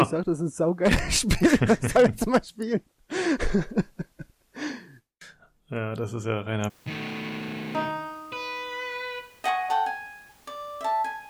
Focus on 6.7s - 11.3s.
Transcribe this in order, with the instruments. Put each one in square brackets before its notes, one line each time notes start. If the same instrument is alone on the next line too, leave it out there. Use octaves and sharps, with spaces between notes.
[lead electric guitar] D#3 A3
[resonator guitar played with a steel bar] D#4
[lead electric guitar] B4
[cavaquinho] D#5 F#5 G#5 C#6
A4 F#5 G5
G#5
D5
E5 A5
G#5